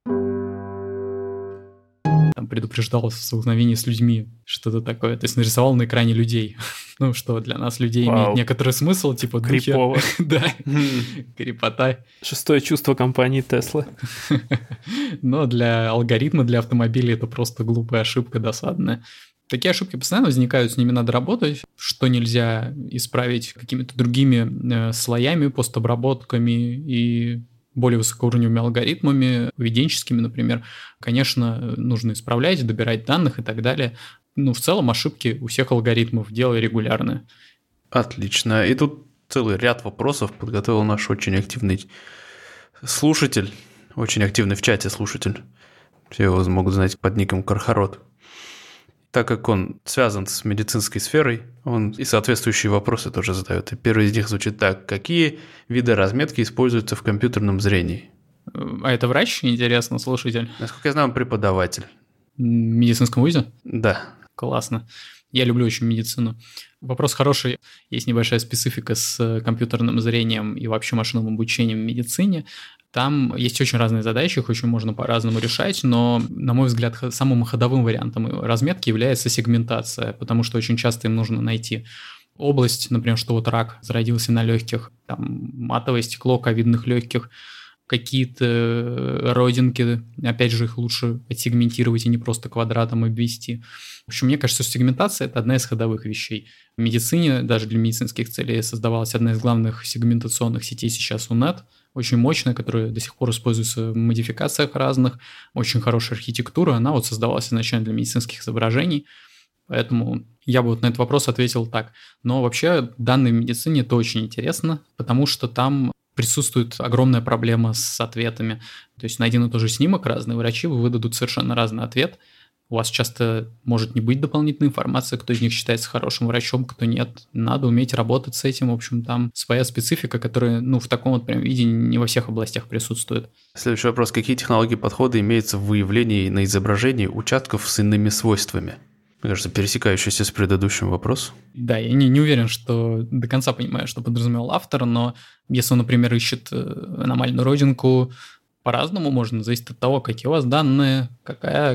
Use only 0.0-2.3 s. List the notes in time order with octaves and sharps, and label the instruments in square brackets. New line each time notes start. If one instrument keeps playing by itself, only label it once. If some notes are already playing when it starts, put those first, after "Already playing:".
[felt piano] G2 B3
[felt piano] D#1 G#5 [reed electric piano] D#3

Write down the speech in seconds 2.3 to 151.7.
там предупреждал столкновение с людьми, что-то такое, то есть нарисовал на экране людей. ну, что для нас людей Вау. имеет некоторый смысл, типа Крипово. да, крепота. Шестое чувство компании Tesla. Но для алгоритма, для автомобилей это просто глупая ошибка досадная. Такие ошибки постоянно возникают, с ними надо работать, что нельзя исправить какими-то другими э, слоями, постобработками и более высокоуровневыми алгоритмами, поведенческими, например, конечно, нужно исправлять, добирать данных и так далее ну, в целом ошибки у всех алгоритмов дело регулярное. Отлично. И тут целый ряд вопросов подготовил наш очень активный слушатель, очень активный в чате слушатель. Все его могут знать под ником Кархарот. Так как он связан с медицинской сферой, он и соответствующие вопросы тоже задает. И первый из них звучит так. Какие виды разметки используются в компьютерном зрении? А это врач, интересно, слушатель? Насколько я знаю, он преподаватель. В медицинском вузе? Да. Классно. Я люблю очень медицину. Вопрос хороший. Есть небольшая специфика с э, компьютерным зрением и вообще машинным обучением в медицине. Там есть очень разные задачи, их очень можно по-разному решать, но, на мой взгляд, самым ходовым вариантом разметки является сегментация, потому что очень часто им нужно найти область, например, что вот рак зародился на легких, там матовое стекло ковидных легких, какие-то э, родинки, опять же, их лучше отсегментировать и не просто квадратом обвести. В общем, мне кажется, что сегментация– это одна из ходовых вещей. В медицине, даже для медицинских целей, создавалась одна из главных сегментационных сетей сейчас у NET, очень мощная, которая до сих пор используется в модификациях разных, очень хорошая архитектура, она вот создавалась изначально для медицинских изображений, Поэтому я бы вот на этот вопрос ответил так. Но вообще данные в медицине это очень интересно, потому что там присутствует огромная проблема с ответами. То есть на один и тот же снимок разные врачи выдадут совершенно разный ответ. У вас часто может не быть дополнительной информации, кто из них считается хорошим врачом, кто нет. Надо уметь работать с этим. В общем, там своя специфика, которая ну, в таком вот прям виде не во всех областях присутствует. Следующий вопрос. Какие технологии подхода имеются в выявлении на изображении участков с иными свойствами? Мне кажется, пересекающийся с предыдущим вопрос. Да, я не, не уверен, что до конца понимаю, что подразумевал автор, но если он, например, ищет э, аномальную родинку, по-разному можно, зависит от того, какие у вас данные, какая